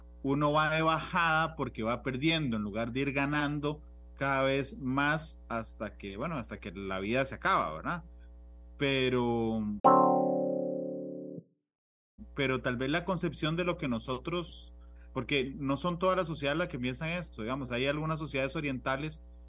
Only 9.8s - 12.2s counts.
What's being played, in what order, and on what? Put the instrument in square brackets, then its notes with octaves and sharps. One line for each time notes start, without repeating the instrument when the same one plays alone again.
[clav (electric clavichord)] D3 F#3 C4